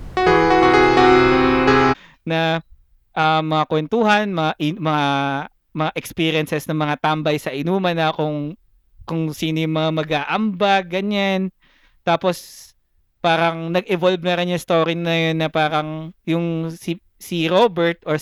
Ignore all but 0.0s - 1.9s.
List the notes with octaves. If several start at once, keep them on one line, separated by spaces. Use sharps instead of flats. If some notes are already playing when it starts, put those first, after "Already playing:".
F#4
E3 G#4
F#4
C3 F#4
G#4
C3 F#4
C4
C3 G#4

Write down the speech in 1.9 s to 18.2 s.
na ah, mga kwentuhan, mga, in- mga mga experiences ng mga tambay sa inuman na kung kung sino yung mga mag-aambag, ganyan. Tapos parang nag-evolve na rin yung story na yun na parang yung si si Robert or